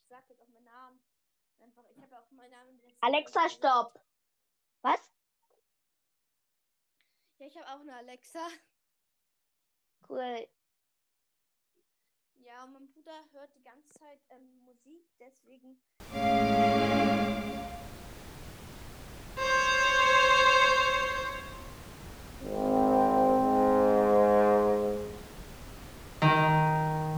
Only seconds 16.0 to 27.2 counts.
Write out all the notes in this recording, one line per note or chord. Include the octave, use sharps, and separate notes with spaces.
A2 G#3 C#4 F5 D6
C5 C#5
G#1 C4
G#2
D#3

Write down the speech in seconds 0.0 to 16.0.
sag jetzt auch meinen Namen. Einfach, ich habe auch meinen Namen. Alexa, stopp! Was? Ja, ich habe auch eine Alexa. Cool. Ja, und mein Bruder hört die ganze Zeit ähm, Musik, deswegen,